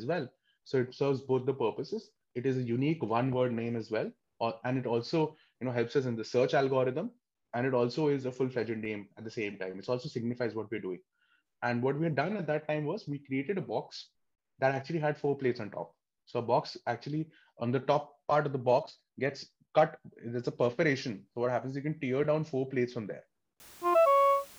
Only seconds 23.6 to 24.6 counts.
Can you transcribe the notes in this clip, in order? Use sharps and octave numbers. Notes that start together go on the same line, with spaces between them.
F4
E5
C#5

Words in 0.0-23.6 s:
well. So it serves both the purposes. It is a unique one-word name as well, and it also you know helps us in the search algorithm and it also is a full-fledged name at the same time it also signifies what we're doing and what we had done at that time was we created a box that actually had four plates on top so a box actually on the top part of the box gets cut there's a perforation so what happens you can tear down four plates from there